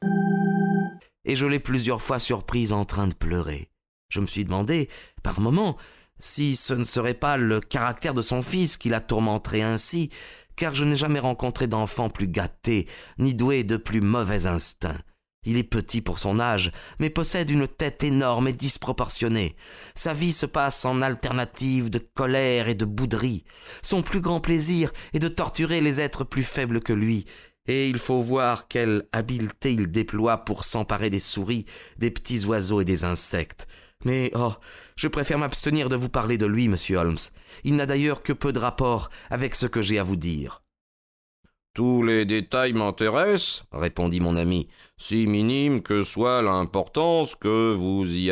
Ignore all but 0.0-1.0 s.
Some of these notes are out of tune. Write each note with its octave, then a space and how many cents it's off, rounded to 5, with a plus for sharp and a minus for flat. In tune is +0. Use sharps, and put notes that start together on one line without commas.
E3 +45 G3 +25 G5 +0